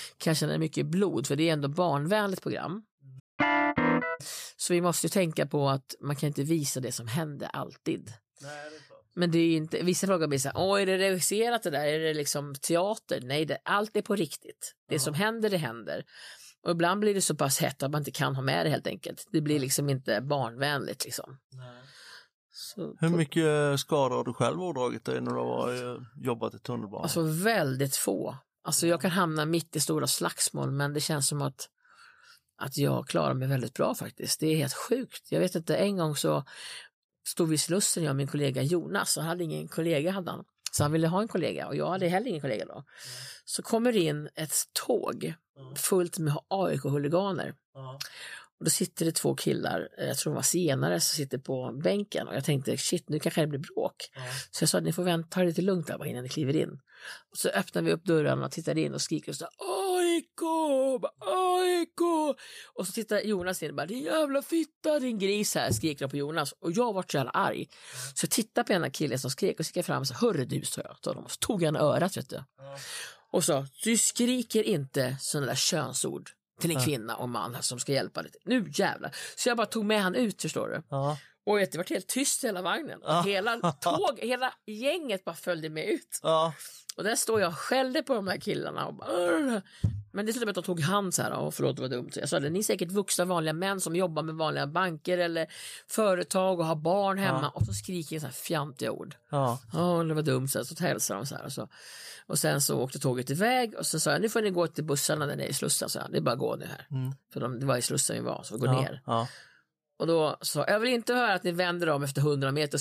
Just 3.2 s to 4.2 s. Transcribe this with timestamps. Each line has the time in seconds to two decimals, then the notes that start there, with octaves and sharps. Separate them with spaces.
3.40 D4 E4 F5 A5 B5
3.78 E3 B3 D4 A#4 C5
4.02 B4 E5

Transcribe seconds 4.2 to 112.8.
Så vi måste ju tänka på att man kan inte visa det som hände alltid. Nej, det. Men det är ju inte, vissa frågor blir så här, åh är det regisserat det där, är det liksom teater? Nej, det, allt är på riktigt. Det som händer, det händer. Och ibland blir det så pass hett att man inte kan ha med det helt enkelt. Det blir liksom inte barnvänligt liksom. Så, Hur mycket skador har du själv ådragit dig när du har eh, jobbat i tunnelbanan? Alltså väldigt få. Alltså jag kan hamna mitt i stora slagsmål men det känns som att, att jag klarar mig väldigt bra faktiskt. Det är helt sjukt. Jag vet inte, en gång så stod vi i Slussen, jag och min kollega Jonas, och han hade ingen kollega hade han. Så han ville ha en kollega och jag hade heller ingen kollega då. Så kommer det in ett tåg fullt med AIK-huliganer. Ja. Och då sitter det två killar, eh, jag tror de var senare, som sitter på bänken och jag tänkte shit nu kanske det blir bråk. Så jag sa ni får vänta, ta det lite lugnt där innan ni kliver in. Och så öppnar vi upp dörrarna och tittar in och skriker och så AIK, AIK! Och så tittar Jonas in och bara din jävla fitta din gris här, skriker de på Jonas. Och jag vart så jävla arg. Så jag tittade på ena killen som skrek och så gick jag fram och sa hörru du, sa jag till honom. Och så tog han örat vet du. Och sa du skriker inte sådana där könsord till en kvinna och man som ska hjälpa dig. Nu jävlar. Så jag bara tog med han ut förstår du. Ja. Och det var helt tyst i hela vagnen. Och hela tåg, hela gänget bara följde med ut. Ja. Och där står jag och skällde på de här killarna. Och bara, men det slutade med att de tog hand så här, och förlåt det var dumt. Jag sa det, ni är säkert vuxna vanliga män som jobbar med vanliga banker eller företag och har barn hemma. Och så skriker jag så här fjantiga ord. Ja. Ja, det var dumt, så, här, så hälsade de så här. Och, så. och sen så åkte tåget iväg och så sa jag, nu får ni gå till bussarna där nere i Slussen. Så jag, det är bara att gå nu här. För de, det var i Slussen vi var, så gå Ja. ner. Ja. Och då sa jag vill inte höra att ni vänder om efter 100 meter och